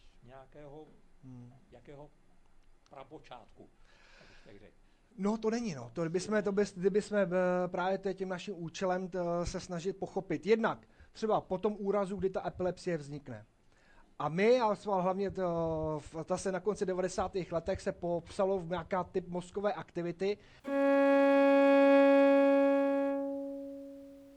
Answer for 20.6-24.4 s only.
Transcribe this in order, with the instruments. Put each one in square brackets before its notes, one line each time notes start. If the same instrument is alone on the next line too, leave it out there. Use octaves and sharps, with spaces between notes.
[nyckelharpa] C#4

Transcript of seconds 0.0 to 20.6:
nějakého, hmm. jakého prapočátku, abych tak řekl. No to není, no. To kdybychom, to by, kdybychom právě tím naším účelem se snažit pochopit. Jednak třeba po tom úrazu, kdy ta epilepsie vznikne. A my, ale hlavně to, to se na konci 90. letech se popsalo v nějaká typ mozkové aktivity,